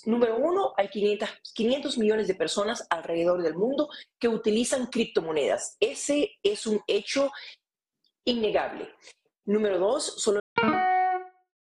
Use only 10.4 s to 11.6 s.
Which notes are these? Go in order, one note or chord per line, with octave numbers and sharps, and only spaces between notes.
A#4
A3
D#4
F#4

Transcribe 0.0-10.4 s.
Número uno, hay 500, 500, millones de personas alrededor del mundo que utilizan criptomonedas. Ese es un hecho innegable. Número dos, solo